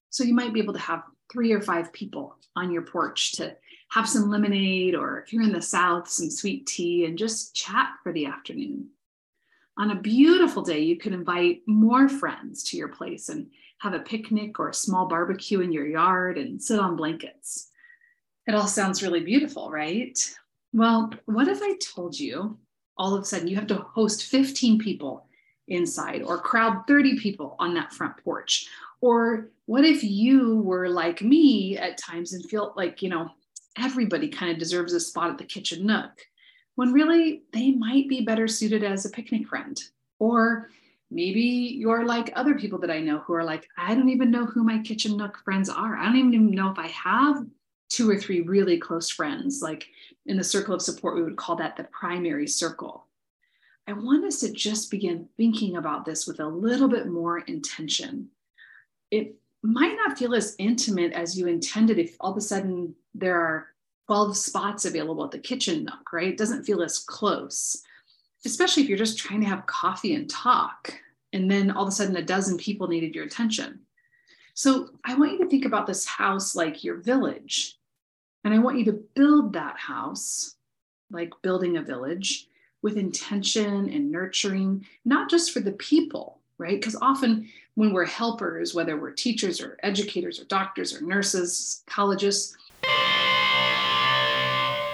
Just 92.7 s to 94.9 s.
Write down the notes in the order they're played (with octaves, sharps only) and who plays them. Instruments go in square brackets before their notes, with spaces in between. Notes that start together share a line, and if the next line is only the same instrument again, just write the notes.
[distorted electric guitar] C5 D5